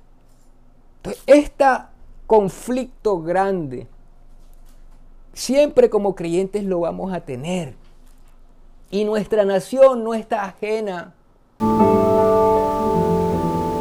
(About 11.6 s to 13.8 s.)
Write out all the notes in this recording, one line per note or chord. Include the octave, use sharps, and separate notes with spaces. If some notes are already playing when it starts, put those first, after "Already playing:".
Already playing: A2 F3 G3 A3 D4
G2 G3 A4 E5
D4
A4 D5
A3
G3
F2 F3 D4
E2 E3 A4 D5